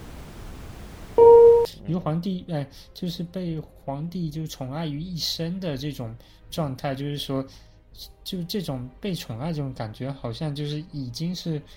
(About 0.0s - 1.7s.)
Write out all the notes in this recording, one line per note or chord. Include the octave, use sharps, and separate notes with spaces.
A#4